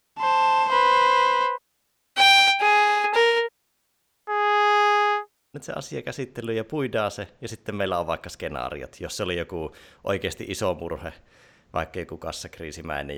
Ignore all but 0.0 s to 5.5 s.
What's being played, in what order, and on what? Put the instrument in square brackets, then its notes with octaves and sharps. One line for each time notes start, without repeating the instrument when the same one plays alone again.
[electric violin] C5 A5
B4 C5
[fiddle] G5
G#4
A#4
[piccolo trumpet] G#4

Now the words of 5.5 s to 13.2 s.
nyt se asia käsittelyyn ja puidaan se, ja sitten meillä on vaikka skenaariot. Jos se oli joku oikeasti iso murhe, vaikka joku kassakriisimäinen,